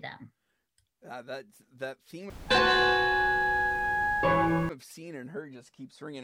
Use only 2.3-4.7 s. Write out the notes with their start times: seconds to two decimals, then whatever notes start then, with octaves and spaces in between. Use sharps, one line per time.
2.51 F#4 B4 C5 G#5 A5
4.23 E3 C#5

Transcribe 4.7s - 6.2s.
of seen and heard just keeps ringing